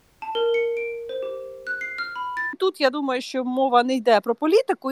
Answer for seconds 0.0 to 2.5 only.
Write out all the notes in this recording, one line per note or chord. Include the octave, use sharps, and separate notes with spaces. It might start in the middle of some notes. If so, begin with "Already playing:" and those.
A5
A#4
C#7
D7
C5
G4
F#6
C7
F6
B5
A6